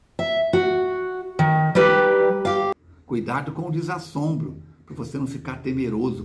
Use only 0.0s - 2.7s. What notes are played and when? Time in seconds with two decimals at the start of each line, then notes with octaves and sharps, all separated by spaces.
0.19 E5
0.53 F#4
1.39 D#3
1.75 G3 D#4 G4 B4
2.45 G4 F5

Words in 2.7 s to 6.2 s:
Cuidado com o desassombro, para você não ficar temeroso,